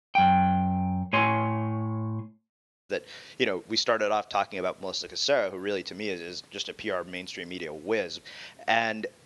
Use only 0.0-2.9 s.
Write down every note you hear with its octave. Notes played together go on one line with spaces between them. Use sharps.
F#2 G5
A2 C#5 G#5 C6